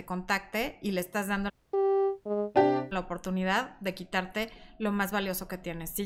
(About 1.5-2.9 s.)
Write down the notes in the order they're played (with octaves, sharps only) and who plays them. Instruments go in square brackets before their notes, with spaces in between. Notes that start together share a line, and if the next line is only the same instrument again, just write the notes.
[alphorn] G4
G#3
[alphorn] C3 [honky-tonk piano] D4 G4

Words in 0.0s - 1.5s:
contacte y le estás dando